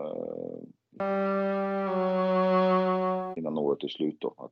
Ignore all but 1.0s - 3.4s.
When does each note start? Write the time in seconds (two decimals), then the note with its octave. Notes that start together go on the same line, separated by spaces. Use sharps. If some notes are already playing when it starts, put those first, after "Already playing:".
Already playing: G3
1.87 F#3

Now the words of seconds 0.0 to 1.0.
eh,